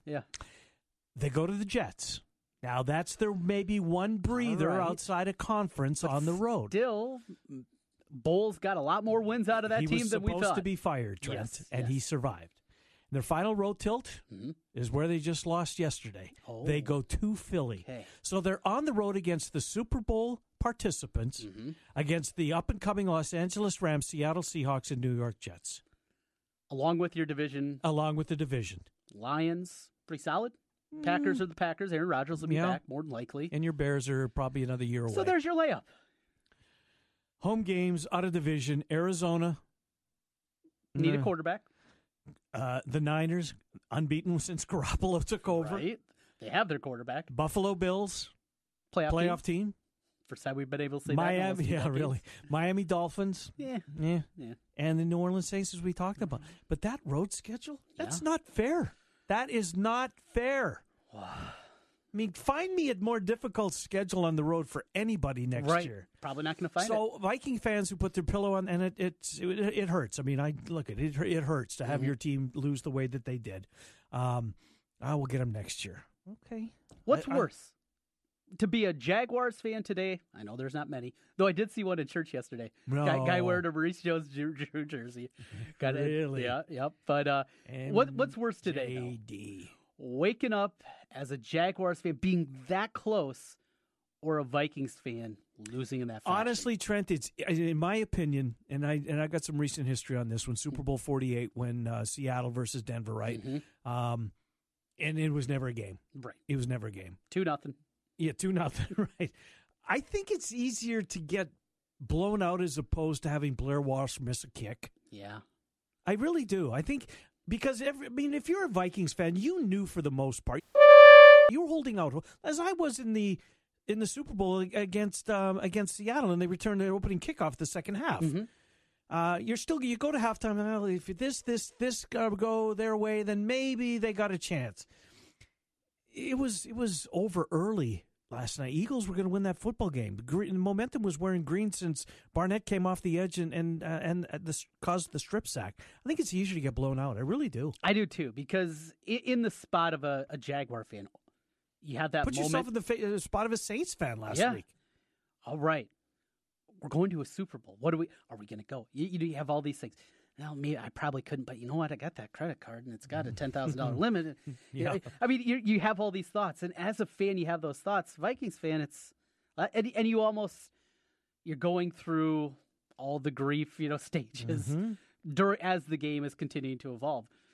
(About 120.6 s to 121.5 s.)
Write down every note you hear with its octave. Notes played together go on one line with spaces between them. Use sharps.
C#5 D5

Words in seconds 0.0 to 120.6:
Yeah. They go to the Jets. Now that's their maybe one breather right. outside a conference on the road. Still, Bowles got a lot more wins out of that he team than we thought. supposed to be fired, Trent, Yes, and he survived. And their final road tilt is where they just lost yesterday. Oh. They go to Philly. Okay. So they're on the road against the Super Bowl participants, Mm-hmm. against the up and coming Los Angeles Rams, Seattle Seahawks, and New York Jets, Along with your division, along with the division. Lions, pretty solid. Packers are the Packers. Aaron Rodgers will be Mm. Yeah. back more than likely. And your Bears are probably another year away. So there's your layup. Home games out of division. Arizona, Need a quarterback, uh, the Niners, unbeaten since Garoppolo took over. right? They have their quarterback. Buffalo Bills, Playoff, playoff team. team. First time we've been able to say that. Miami, yeah, really. Miami Dolphins, Yeah. yeah, Yeah. and the New Orleans Saints, as we talked about. But that road schedule, that's not fair. That is not fair. I mean, find me a more difficult schedule on the road for anybody next right. year. Probably not going to find it. So Viking fans who put their pillow on, and it it, it, it hurts. I mean, I look at it; it hurts to have Mm-hmm. your team lose the way that they did. Um, I will get them next year. Okay. What's I- I- worse? to be a Jaguars fan today, I know there's not many, though I did see one in church yesterday. No. Guy, guy wearing a Maurice Jones jer- jer- jersey. Got it. Really? Yeah, yep. But uh, what what's worse today? though? JD. Waking up as a Jaguars fan, being that close, or a Vikings fan losing in that. Fashion? Honestly, Trent, it's in my opinion, and I and I got some recent history on this one. Super Bowl Forty Eight, when uh, Seattle versus Denver, right? Um, and it was never a game. right? It was never a game. Two nothing. Yeah, two nothing. Right. I think it's easier to get blown out as opposed to having Blair Walsh miss a kick. Yeah. I really do. I think because every, I mean, if you're a Vikings fan, you knew for the most part